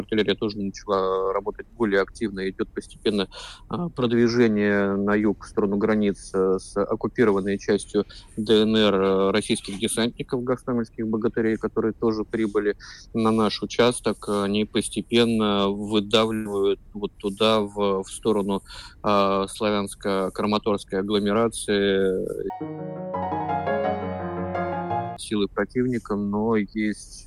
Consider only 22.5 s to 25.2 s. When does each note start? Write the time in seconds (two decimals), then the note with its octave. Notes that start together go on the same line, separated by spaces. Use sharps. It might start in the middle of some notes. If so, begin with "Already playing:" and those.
Already playing: F#5 A#5
22.61 D#3
22.78 F#3
22.96 F#3
23.13 F#2 G#5 B5
23.22 F#5 A#5
23.31 D#3 G#5 B5
23.40 F#5 A#5
23.49 F#2 F5 G#5
23.66 G#3 C#5 F5
23.84 F#2 D#5 F#5
24.02 F#2
24.20 F3
24.37 F#2
24.55 F3 C#5 F5
24.72 F3 F5 G#5
24.90 A#2 F5 G#5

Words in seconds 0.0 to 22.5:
артиллерия тоже начала работать более активно. Идет постепенно а, продвижение на юг в сторону границ э, с оккупированной частью ДНР э, российских десантников гастамельских богатырей, которые тоже прибыли на наш участок. Они постепенно выдавливают вот туда, в, в сторону э, славянско-краматорской агломерации